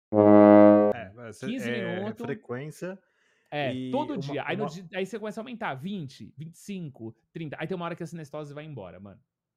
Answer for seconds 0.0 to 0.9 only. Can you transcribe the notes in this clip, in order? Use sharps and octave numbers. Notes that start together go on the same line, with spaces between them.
G#2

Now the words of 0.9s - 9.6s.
É, 15 é, minutos. frequência. É, todo uma, dia. Aí, uma... no, aí, você começa a aumentar 20, 25, 30. Aí tem uma hora que a cinestose vai embora, mano.